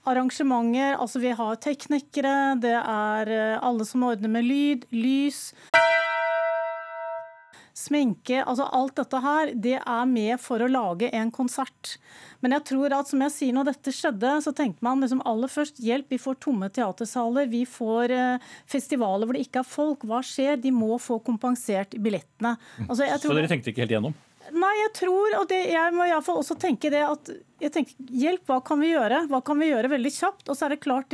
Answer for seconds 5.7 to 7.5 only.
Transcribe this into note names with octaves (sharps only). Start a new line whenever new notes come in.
E5 A#5 F#6 G6 B6 D7